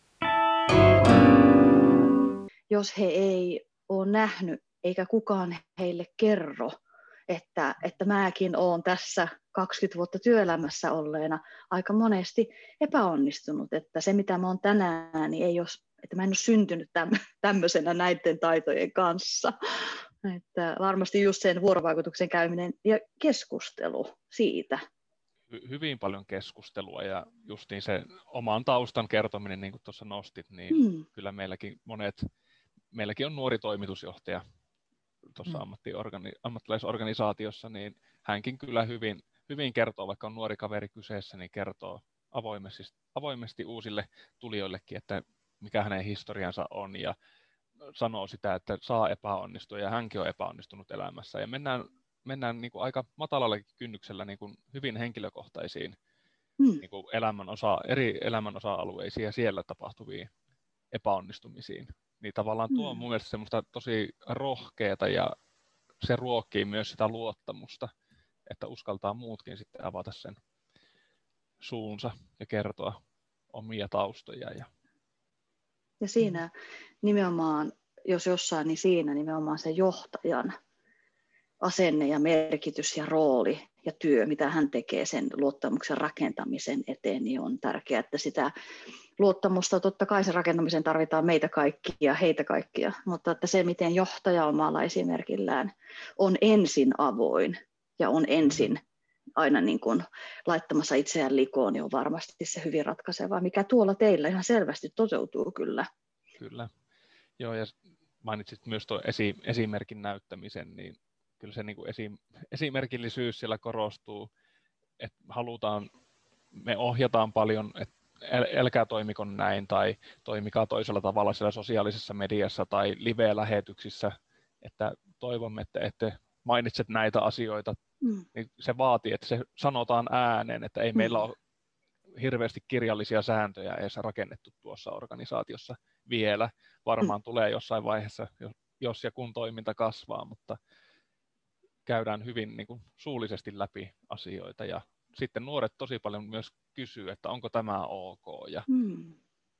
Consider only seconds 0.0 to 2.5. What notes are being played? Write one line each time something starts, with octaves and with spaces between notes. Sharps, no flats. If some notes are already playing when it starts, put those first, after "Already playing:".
E4 A5
G1 F#3 E4 C5 C#5 D#5
A#2 D3 G3 B3 C#4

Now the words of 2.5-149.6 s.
jos he ei ole nähnyt eikä kukaan heille kerro, että, että mäkin olen tässä 20 vuotta työelämässä olleena aika monesti epäonnistunut, että se mitä mä oon tänään, niin ei ole, että mä en ole syntynyt tämmöisenä näiden taitojen kanssa. Että varmasti just sen vuorovaikutuksen käyminen ja keskustelu siitä hyvin paljon keskustelua ja justiin se oman taustan kertominen, niin kuin tuossa nostit, niin mm. kyllä meilläkin monet, meilläkin on nuori toimitusjohtaja tuossa mm. ammattiorgani, ammattilaisorganisaatiossa, niin hänkin kyllä hyvin, hyvin kertoo, vaikka on nuori kaveri kyseessä, niin kertoo avoimesti, avoimesti uusille tulijoillekin, että mikä hänen historiansa on ja sanoo sitä, että saa epäonnistua ja hänkin on epäonnistunut elämässä. Ja mennään mennään niin kuin aika matalalla kynnyksellä niin kuin hyvin henkilökohtaisiin mm. niin kuin elämän osa, eri elämän osa-alueisiin ja siellä tapahtuviin epäonnistumisiin. Niin tavallaan tuo on mm. mun mielestä semmoista tosi rohkeata ja se ruokkii myös sitä luottamusta, että uskaltaa muutkin sitten avata sen suunsa ja kertoa omia taustoja. Ja, ja siinä nimenomaan, jos jossain, niin siinä nimenomaan se johtajan asenne ja merkitys ja rooli ja työ, mitä hän tekee sen luottamuksen rakentamisen eteen, niin on tärkeää, että sitä luottamusta, totta kai sen rakentamisen tarvitaan meitä kaikkia, heitä kaikkia, mutta että se, miten johtaja omalla esimerkillään on ensin avoin ja on ensin aina niin kuin laittamassa itseään likoon, niin on varmasti se hyvin ratkaiseva, mikä tuolla teillä ihan selvästi toteutuu kyllä. Kyllä. Joo, ja mainitsit myös tuon esi- esimerkin näyttämisen, niin kyllä se niin kuin esim, esimerkillisyys siellä korostuu, että halutaan, me ohjataan paljon, että älkää toimiko näin tai toimikaa toisella tavalla siellä sosiaalisessa mediassa tai live-lähetyksissä, että toivomme, että ette mainitset näitä asioita, mm. niin se vaatii, että se sanotaan ääneen, että ei mm. meillä ole hirveästi kirjallisia sääntöjä edes rakennettu tuossa organisaatiossa vielä. Varmaan mm. tulee jossain vaiheessa, jos ja kun toiminta kasvaa, mutta käydään hyvin niin kuin, suullisesti läpi asioita ja sitten nuoret tosi paljon myös kysyy, että onko tämä ok ja mm.